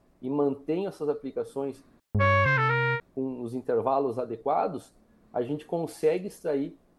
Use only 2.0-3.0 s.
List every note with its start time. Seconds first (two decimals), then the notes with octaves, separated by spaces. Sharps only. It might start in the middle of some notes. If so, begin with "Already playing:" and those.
2.15 G#2
2.19 G2 C#5
2.45 C#3 C5
2.56 C3 A4
2.69 A#4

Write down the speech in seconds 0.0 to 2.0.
e mantenho essas aplicações